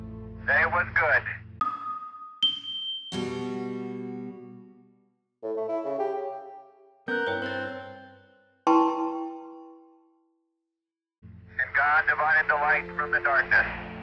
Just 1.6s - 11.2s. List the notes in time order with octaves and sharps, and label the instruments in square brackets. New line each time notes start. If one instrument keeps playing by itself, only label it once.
[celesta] D#6
G7
[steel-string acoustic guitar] B2 G3 F#4
[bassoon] A2
A3
E4
C#3
G4
[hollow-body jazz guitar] B3 C#4 [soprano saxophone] A#4 [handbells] F#6 G6
[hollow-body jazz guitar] G2 E4 [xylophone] B4 C#5 G5
[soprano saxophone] C4 [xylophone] A#4 C5 A6
[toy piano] E4 B4 G5 A5 C6 C#6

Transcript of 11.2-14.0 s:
And God divided the light from the darkness.